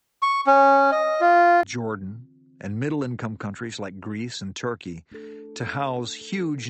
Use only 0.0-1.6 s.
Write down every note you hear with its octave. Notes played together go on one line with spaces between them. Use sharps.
C#6
C#4
D#5
F4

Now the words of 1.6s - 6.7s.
Jordan and middle income countries like Greece and Turkey to house huge